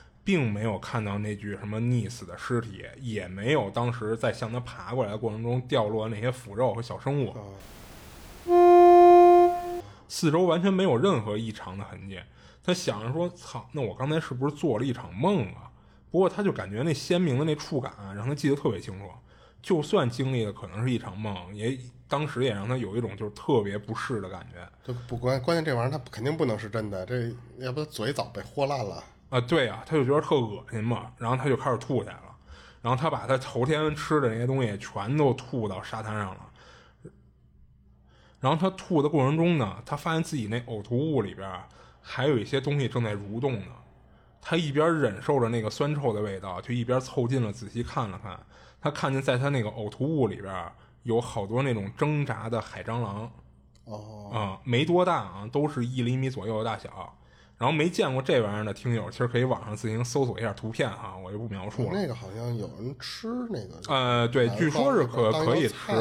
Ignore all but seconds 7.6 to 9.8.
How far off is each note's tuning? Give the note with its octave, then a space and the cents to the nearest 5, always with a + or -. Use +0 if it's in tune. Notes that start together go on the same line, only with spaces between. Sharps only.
F4 +10